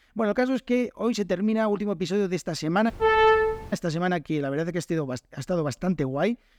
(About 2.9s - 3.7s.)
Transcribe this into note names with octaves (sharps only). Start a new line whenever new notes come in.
A4